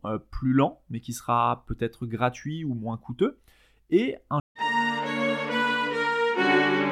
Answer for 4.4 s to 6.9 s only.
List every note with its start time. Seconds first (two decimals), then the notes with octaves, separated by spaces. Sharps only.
4.60 D3 A#3 D4 A#5
5.05 C#5
5.49 B4
5.92 A#4
6.37 D3 G3 C#4 F#4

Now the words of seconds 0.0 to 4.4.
euh, plus lent, mais qui sera peut-être gratuit ou moins coûteux, et un